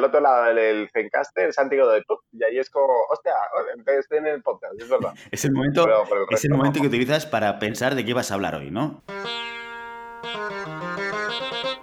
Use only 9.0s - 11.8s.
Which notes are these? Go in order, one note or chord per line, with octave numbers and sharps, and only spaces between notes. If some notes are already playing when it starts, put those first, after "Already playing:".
G3
A#3
A#3
G#3
G3
D#3
F3
G3
G#3
A#3
C4
A#3
C4